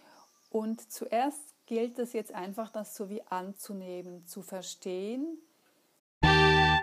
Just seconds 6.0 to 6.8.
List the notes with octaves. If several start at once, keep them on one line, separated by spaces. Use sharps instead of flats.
D#2 D#3 G4 A5